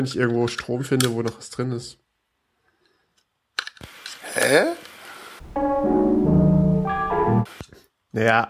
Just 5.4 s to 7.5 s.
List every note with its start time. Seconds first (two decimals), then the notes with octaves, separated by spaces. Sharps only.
5.56 D4 C#5 G#5
5.84 G#3 A#3 D4 D#4 F#4
6.24 D2 D#3 F#3 A4 D#5
6.85 G5 D6 G#6
7.10 F4 G#4 A4 F5 A5 B5
7.27 A#2 G3 A#3